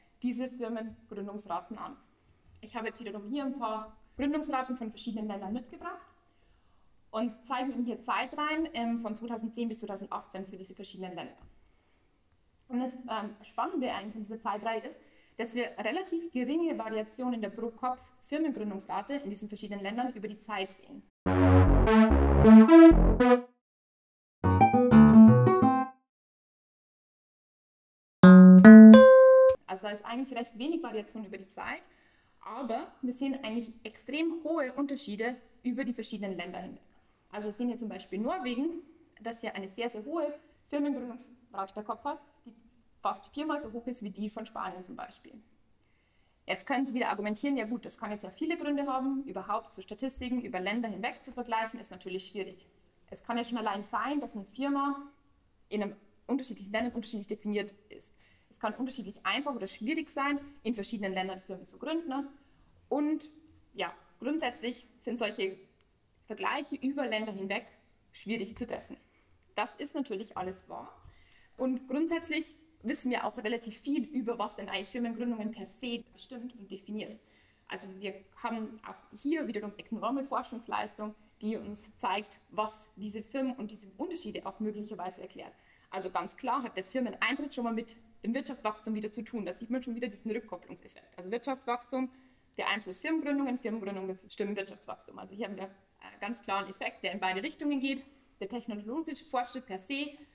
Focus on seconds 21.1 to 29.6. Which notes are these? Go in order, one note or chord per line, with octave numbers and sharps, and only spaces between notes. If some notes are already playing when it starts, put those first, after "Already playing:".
F#2
F#1
A3
C#2
A3
E4
F1
B3
F#2
G5
B3
D2
A3
B2
F#4
C4
F#3
A3
C5